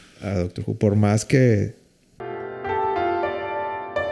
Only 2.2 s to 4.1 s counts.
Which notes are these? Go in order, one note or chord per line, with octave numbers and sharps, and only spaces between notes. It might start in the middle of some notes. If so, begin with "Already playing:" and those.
Already playing: B2 A3 F4 G4
G4
A4
F4
D5
D5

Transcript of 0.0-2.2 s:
a Doctor Who. Por más que